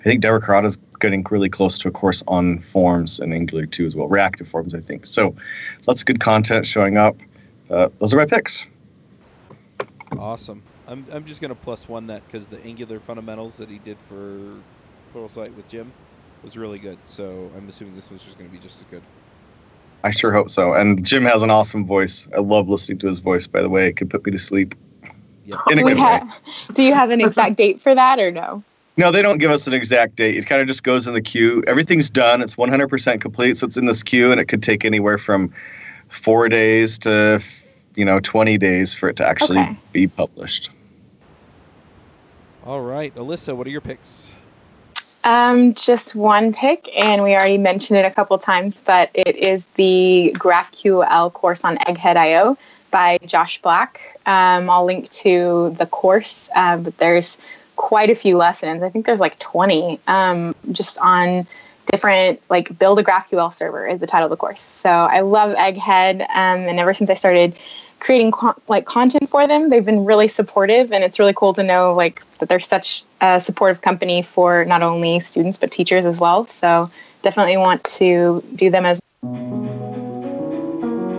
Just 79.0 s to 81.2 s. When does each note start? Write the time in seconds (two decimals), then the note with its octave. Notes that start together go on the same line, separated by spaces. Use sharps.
79.23 B2
79.37 B2
79.51 G#3
79.66 B2
79.80 B3
79.95 B3
80.09 F#4
80.24 C#4
80.39 D#3
80.53 E4
80.68 E4
80.83 A#3
80.97 F#3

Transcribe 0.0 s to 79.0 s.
think Deborah Kurata is getting really close to a course on forms and Angular 2 as well, reactive forms, I think. So lots of good content showing up. Uh, those are my picks. Awesome. I'm, I'm just going to plus one that because the Angular fundamentals that he did for Pluralsight with Jim was really good. So I'm assuming this one's just going to be just as good. I sure hope so. And Jim has an awesome voice. I love listening to his voice, by the way. It can put me to sleep. Yep. In a Do, we good way. have, do you have an exact date for that or no? No, they don't give us an exact date. It kind of just goes in the queue. Everything's done. It's 100% complete, so it's in this queue, and it could take anywhere from four days to, you know, 20 days for it to actually Okay. be published. All right. Alyssa, what are your picks? Um, just one pick, and we already mentioned it a couple times, but it is the GraphQL course on Egghead.io by Josh Black. Um, I'll link to the course, uh, but there's quite a few lessons. I think there's like 20 um, just on different, like, build a GraphQL server is the title of the course. So I love Egghead, um, and ever since I started creating like content for them they've been really supportive and it's really cool to know like that they're such a supportive company for not only students but teachers as well so definitely want to do them as